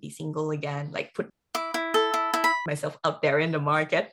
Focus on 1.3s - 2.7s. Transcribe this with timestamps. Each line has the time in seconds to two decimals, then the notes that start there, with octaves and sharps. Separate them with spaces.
1.55 E4 D6
1.74 E4
1.94 A4
2.14 E4
2.34 E4
2.44 B5